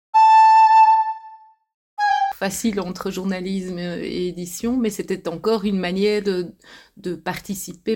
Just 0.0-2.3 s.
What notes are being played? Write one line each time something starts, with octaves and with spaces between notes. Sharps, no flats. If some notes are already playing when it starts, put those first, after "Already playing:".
A5
G#5
G5